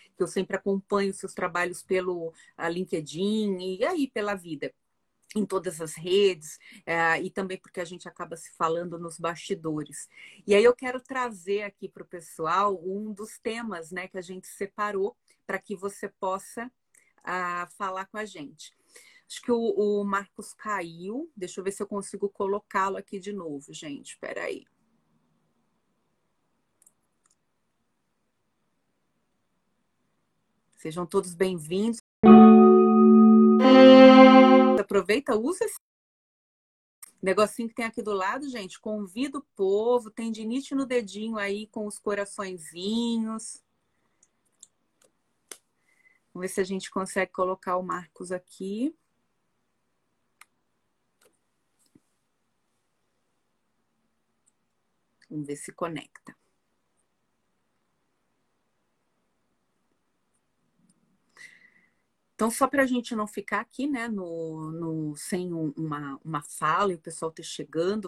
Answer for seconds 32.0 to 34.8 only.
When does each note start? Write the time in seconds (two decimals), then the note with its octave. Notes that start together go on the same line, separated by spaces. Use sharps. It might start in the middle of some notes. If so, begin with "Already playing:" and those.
32.23 A3 F#4 D#6
33.61 C4